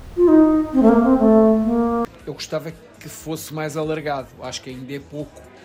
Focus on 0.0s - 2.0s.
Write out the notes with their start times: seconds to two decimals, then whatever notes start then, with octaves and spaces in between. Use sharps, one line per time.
0.17 F4
0.28 D#4
0.73 C4
0.83 A3
0.89 A#3
1.03 C4
1.19 A3
1.64 A#3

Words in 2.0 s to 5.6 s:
Eu gostava que fosse mais alargado, acho que ainda é pouco